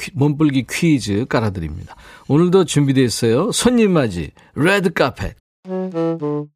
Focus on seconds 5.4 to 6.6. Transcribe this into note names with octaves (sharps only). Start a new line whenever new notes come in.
F#3
E3
D3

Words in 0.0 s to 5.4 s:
몸풀기 퀴즈 깔아드립니다. 오늘도 준비되어 있어요. 손님 맞이 레드 카펫